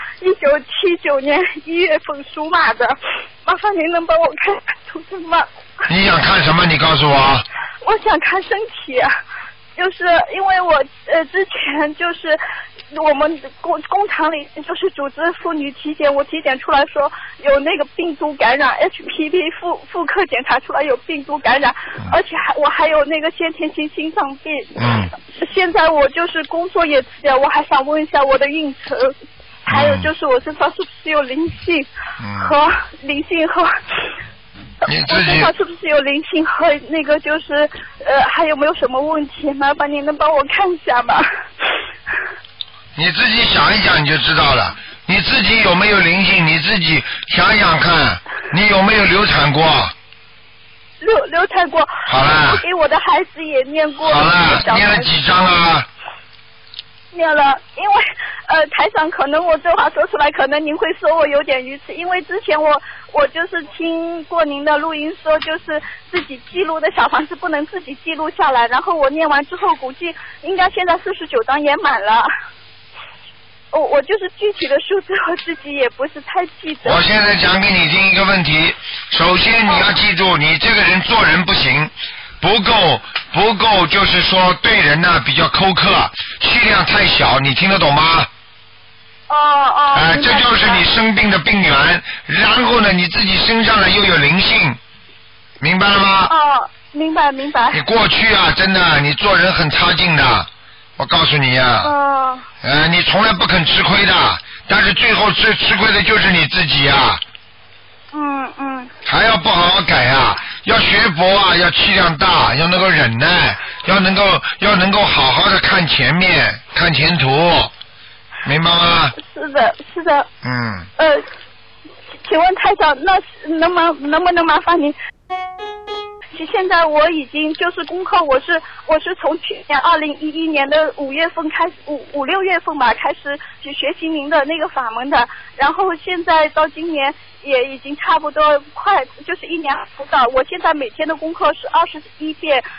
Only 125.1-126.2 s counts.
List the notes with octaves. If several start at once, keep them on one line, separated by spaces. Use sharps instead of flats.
F#4
G#4
G#4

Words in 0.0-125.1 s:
一九七九年一月份属马的，麻烦您能帮我看看图腾吗？你想看什么？你告诉我。我想看身体，就是因为我呃之前就是我们工工厂里就是组织妇女体检，我体检出来说 有那个病毒感染，HPV 妇妇科检查出来有病毒感染，而且还我还有那个先天性心脏病。嗯。现在我就是工作也辞掉，我还想问一下我的运程，还有就是我身上是不是有灵性嗯和灵性和。我你自己身上是不是有灵性和那个就是呃还有没有什么问题？麻烦您能帮我看一下吗？你自己想一想，你就知道了。你自己有没有灵性？你自己想想看，你有没有流产过？流流产过，好了我给我的孩子也念过。好了，念了几张啊？念了，因为呃台长可能我这话说出来，可能您会说我有点愚痴，因为之前我我就是听过您的录音说，就是自己记录的小房子不能自己记录下来，然后我念完之后，估计应该现在四十九张也满了。我我就是具体的数字 我自己也不是太记得。我现在讲给你听一个问题，首先你要记住，你这个人做人不行，不够不够，就是说对人呢比较苛刻，气量太小，你听得懂吗？哦哦。哎、这就是你生病的病源。然后呢，你自己身上呢又有灵性，明白了吗？哦，明白明白。你过去啊，真的，你做人很差劲的，我告诉你呀、哦呃，你从来不肯吃亏的，但是最后吃吃亏的就是你自己呀、嗯嗯。还要不好好改啊，要学佛啊，要气量大，要能够忍耐，要能够要能够好好的看前面，看前途，明白吗？是的是的。嗯，呃，请问台长，那能麻能不能麻烦您？